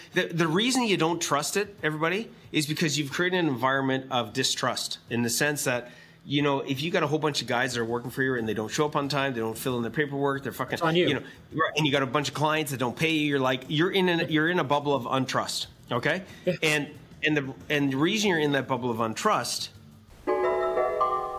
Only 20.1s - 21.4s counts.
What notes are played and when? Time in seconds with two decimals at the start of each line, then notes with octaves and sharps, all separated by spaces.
20.27 D#4 F#4 A4 D5 G#5 C6
20.43 F#4 B4 E5 B5 E6
20.61 E5 E6
20.77 G#4 B4 D#5 E5 F#5
21.00 F#5 G5 C6 D6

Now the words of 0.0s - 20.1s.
The, the reason you don't trust it, everybody, is because you've created an environment of distrust in the sense that, you know, if you got a whole bunch of guys that are working for you and they don't show up on time, they don't fill in their paperwork, they're fucking, on you. you know, and you got a bunch of clients that don't pay you, you're like, you're in an, you're in a bubble of untrust. Okay. And, and the, and the reason you're in that bubble of untrust